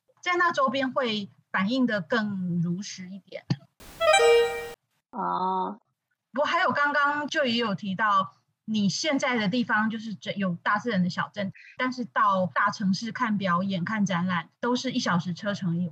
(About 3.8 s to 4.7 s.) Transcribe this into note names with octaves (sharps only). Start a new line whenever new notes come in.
E5
D#5
G5
A#4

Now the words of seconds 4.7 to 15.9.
哦。不，还有刚刚就也有提到，你现在的地方就是这有大自然的小镇，但是到大城市看表演、看展览都是一小时车程。